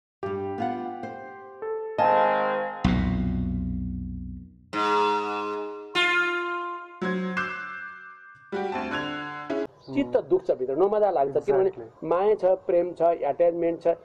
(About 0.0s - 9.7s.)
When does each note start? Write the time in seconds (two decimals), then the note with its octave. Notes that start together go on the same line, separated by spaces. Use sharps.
0.23 G2 G3 G4
0.58 B3 F4 F#5
1.03 C5
1.62 A4
1.98 D#3 G#3 C4 D#5 F5 G#5 A5
2.84 B1 F2 A#2
4.73 G#2
5.95 F4
7.02 F#3 C5 G#6
7.37 D6 E6 F#6 G6 C7 E7
8.52 G3 F#4 G4
8.72 D2 C4 A5
8.91 D3 F#6 G#6 F7
9.50 C#4 E4 G#4